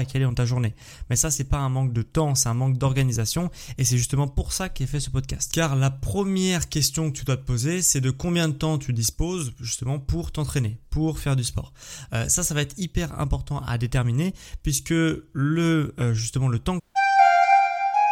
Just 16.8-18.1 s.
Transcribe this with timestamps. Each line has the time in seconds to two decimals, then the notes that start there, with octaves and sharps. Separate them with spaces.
16.95 G5
17.19 F5
17.44 G5
17.93 G#5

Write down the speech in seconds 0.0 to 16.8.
caler dans ta journée. Mais ça, c'est pas un manque de temps, c'est un manque d'organisation, et c'est justement pour ça qu'est fait ce podcast. Car la première question que tu dois te poser, c'est de combien de temps tu disposes justement pour t'entraîner, pour faire du sport. Euh, ça, ça va être hyper important à déterminer, puisque le euh, justement le temps